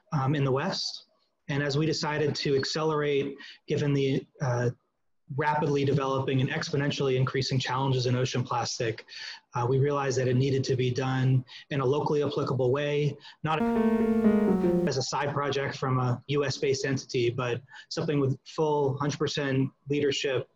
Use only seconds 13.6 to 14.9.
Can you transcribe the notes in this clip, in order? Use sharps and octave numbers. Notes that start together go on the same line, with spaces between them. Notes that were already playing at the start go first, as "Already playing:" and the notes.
Already playing: A#3
A3
A3
G#3
F#3
F3